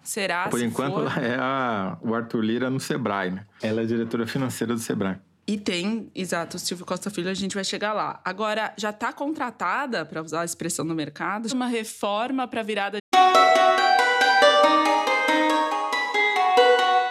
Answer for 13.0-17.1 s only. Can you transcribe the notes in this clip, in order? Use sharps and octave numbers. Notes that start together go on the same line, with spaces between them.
F#4
E5
F#4
G5
B4
G5
D5
D#4
G#4
C5
D#4
C#5
G#4
B5
G#4
F#4
B4
F#4